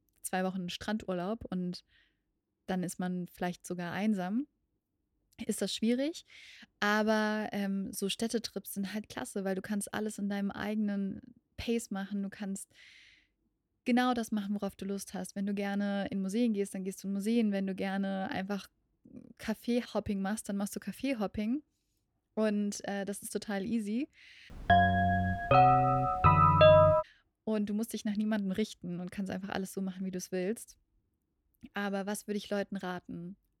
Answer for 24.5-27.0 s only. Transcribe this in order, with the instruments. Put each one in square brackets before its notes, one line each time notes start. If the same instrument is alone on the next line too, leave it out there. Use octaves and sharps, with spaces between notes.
[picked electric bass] F#2 [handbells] F5 [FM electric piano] G#6
[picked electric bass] C3 [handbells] C#5 F#5 [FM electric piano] D#6 E6
[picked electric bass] F#2 D3 E3 [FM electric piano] B5 D#6 E6
[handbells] D#5